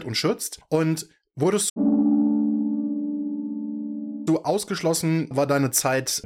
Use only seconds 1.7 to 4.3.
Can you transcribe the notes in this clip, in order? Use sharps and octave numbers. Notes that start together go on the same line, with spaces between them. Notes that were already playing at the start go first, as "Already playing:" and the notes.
G3 A3 C#4 D4